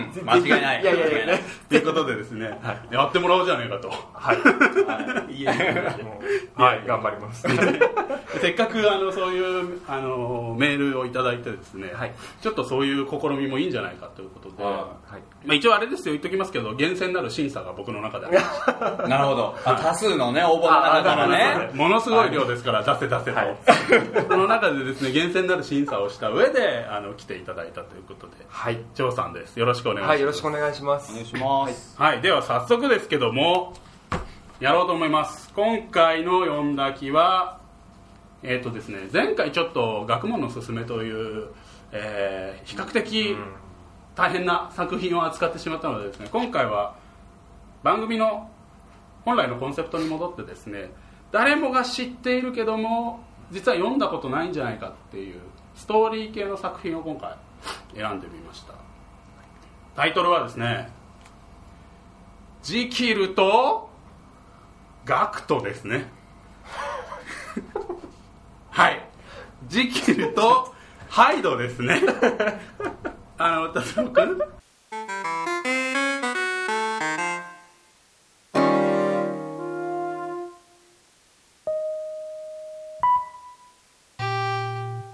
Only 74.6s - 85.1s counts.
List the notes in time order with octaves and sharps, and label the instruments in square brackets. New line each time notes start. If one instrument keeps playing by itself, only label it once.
[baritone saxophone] A3
G3
E3
F4
C4
C#4
B3
F#4
A3
D#3
F3
[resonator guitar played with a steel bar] D#3 C#4 [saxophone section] G3 F4
[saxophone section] F4
[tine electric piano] D#5
B5
[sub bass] A#2 [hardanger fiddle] G4